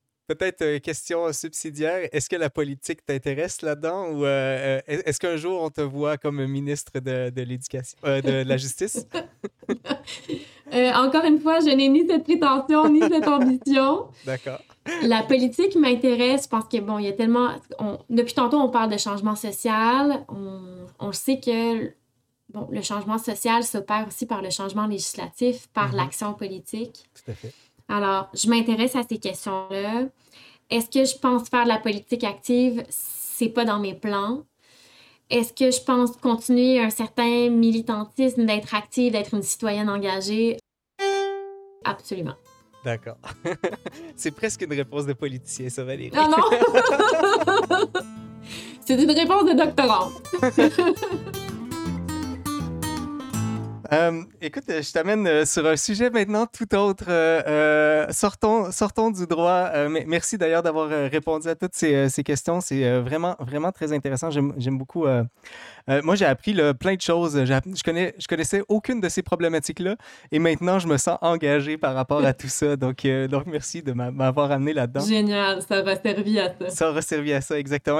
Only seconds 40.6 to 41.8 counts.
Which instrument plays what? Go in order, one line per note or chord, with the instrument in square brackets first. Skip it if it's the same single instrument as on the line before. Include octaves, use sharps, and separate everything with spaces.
[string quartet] G4